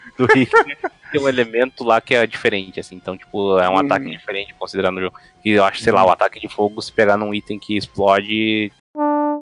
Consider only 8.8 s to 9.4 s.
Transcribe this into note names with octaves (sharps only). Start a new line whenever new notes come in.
D4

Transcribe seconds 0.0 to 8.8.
do Richter tem um elemento lá que é diferente, assim. Então, tipo, é um uhum. ataque diferente, considerando o jogo. E eu acho, sei lá, o ataque de fogo, se pegar num item que explode,